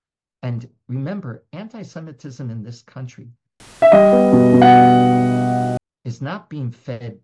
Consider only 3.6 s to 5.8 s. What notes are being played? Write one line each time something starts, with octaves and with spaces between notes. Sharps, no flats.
E5
G3 D#5
B3
B2
B2
F#5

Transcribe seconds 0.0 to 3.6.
And remember, anti Semitism in this country